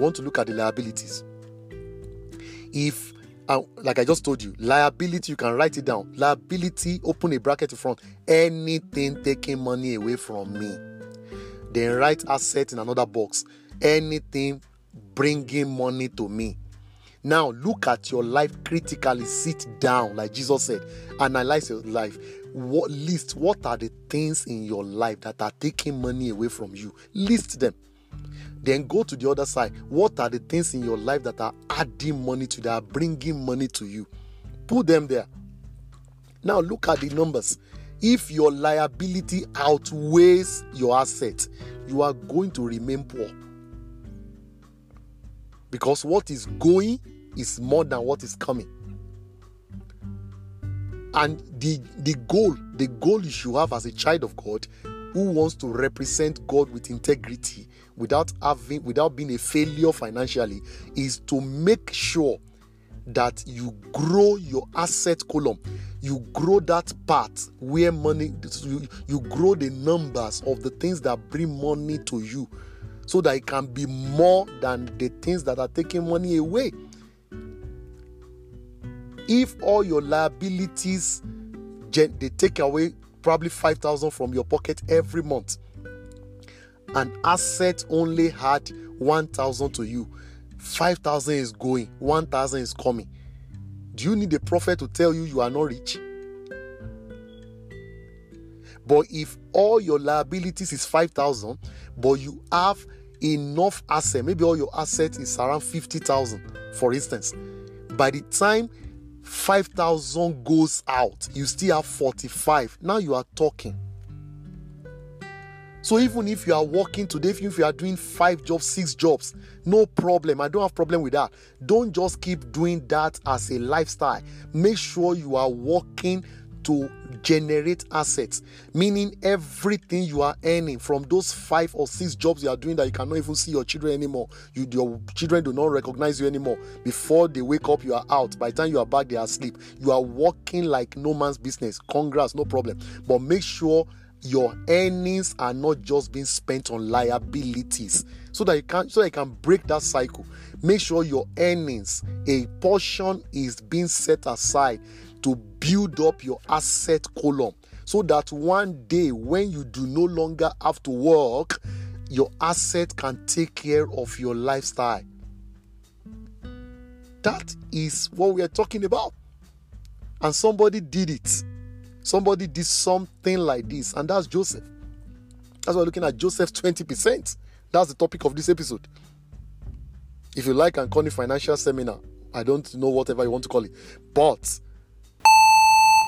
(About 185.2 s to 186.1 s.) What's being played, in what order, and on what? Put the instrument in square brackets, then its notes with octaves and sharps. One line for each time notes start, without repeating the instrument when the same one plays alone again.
[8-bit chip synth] A5